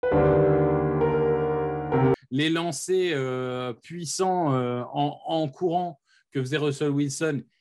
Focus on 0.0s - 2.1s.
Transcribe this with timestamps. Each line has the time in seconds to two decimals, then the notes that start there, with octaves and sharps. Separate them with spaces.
0.03 B4
0.11 D#2 D3 G3 A#3 D4 C5
1.01 A#4
1.92 C3 A#4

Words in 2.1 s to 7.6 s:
les lancers euh, puissants euh, en, courant que faisait Russell Wilson,